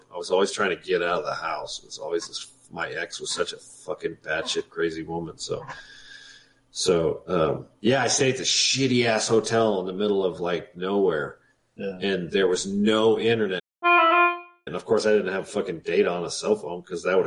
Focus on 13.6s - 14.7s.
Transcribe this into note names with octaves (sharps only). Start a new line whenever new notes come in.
F4
E4
F4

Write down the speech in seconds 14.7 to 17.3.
And of course, I didn't have fucking data on a cell phone because that would